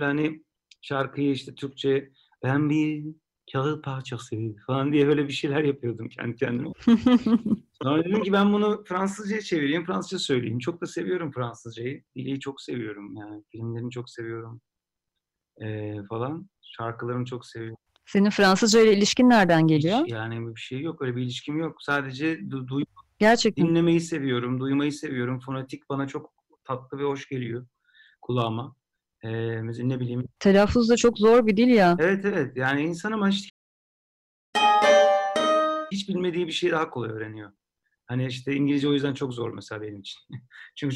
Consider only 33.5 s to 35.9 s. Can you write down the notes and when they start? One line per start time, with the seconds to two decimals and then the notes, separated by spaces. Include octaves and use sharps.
34.55 D#5 G#5 D#6
34.82 C5 D5 G5
35.36 D#4 D#5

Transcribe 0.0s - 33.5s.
hani şarkıyı işte Türkçe ben bir kağıt parçası falan diye böyle bir şeyler yapıyordum kendi kendime. Sonra dedim ki ben bunu Fransızca'ya çevireyim, Fransızca söyleyeyim. Çok da seviyorum Fransızcayı. Dili çok seviyorum yani. Filmlerini çok seviyorum. Ee, falan. Şarkılarını çok seviyorum. Senin Fransızca ile ilişkin nereden geliyor? Hiç, yani bir şey yok. Öyle bir ilişkim yok. Sadece du- duy- Gerçekten. dinlemeyi seviyorum, duymayı seviyorum. Fonetik bana çok tatlı ve hoş geliyor kulağıma. Ee, ne bileyim. Telaffuz da çok zor bir dil ya. Evet evet. Yani insan ama hiç,